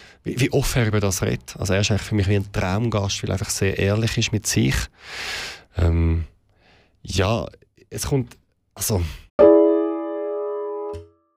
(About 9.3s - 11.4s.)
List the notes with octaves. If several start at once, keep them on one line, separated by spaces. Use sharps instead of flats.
E4 G#4 D5